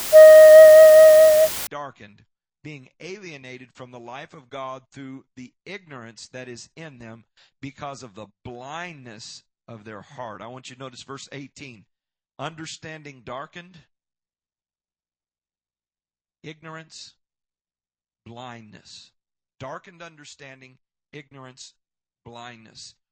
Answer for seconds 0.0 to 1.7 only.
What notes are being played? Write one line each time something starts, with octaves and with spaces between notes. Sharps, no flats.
D#5